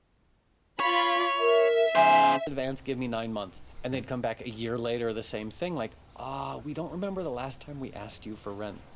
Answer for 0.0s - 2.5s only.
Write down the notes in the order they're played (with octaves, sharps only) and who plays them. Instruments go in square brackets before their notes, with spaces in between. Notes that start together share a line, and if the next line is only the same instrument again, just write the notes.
[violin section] F4 B5 [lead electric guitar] C#5
[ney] A#4 [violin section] E5
[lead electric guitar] C#3 C5 [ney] G#5